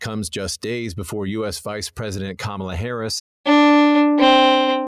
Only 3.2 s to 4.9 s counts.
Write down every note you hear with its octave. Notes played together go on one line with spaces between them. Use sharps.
D4
C4